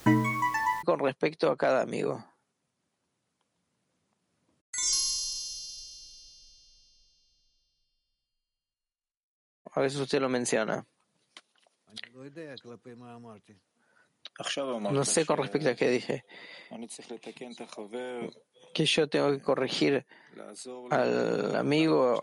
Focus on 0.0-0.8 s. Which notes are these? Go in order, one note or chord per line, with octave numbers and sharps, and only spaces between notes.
B2 A3 D#4 B5
C#6
B5
A5
B5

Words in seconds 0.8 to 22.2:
con respecto a cada amigo. A veces usted lo menciona. No sé con respecto a qué dije. Que yo tengo que corregir al amigo,